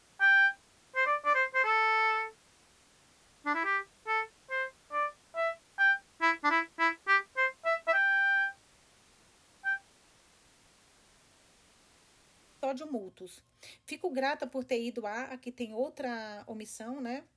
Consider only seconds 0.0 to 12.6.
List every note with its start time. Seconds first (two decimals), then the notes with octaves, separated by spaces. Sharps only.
0.21 G5
0.96 C5
1.06 D5
1.25 D5
1.35 C5
1.54 C5
1.64 A4
3.46 D4
3.55 E4
3.64 G4
4.07 A4
4.50 C5
4.92 D5
5.36 E5
5.79 G5
6.22 E4
6.44 D4
6.50 E4
6.79 E4
7.08 G4
7.37 C5
7.65 E5
7.87 E5
7.94 G5
9.65 G5